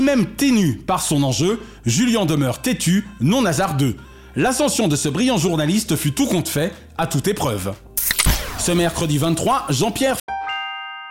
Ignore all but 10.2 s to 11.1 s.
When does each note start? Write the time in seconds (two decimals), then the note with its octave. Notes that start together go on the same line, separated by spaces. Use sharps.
10.28 G5 A#5
10.47 D#6 G6 C7 F7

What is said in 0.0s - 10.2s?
même ténu par son enjeu, Julien demeure têtu, non hasardeux. L'ascension de ce brillant journaliste fut tout compte fait, à toute épreuve. Ce mercredi 23, Jean-Pierre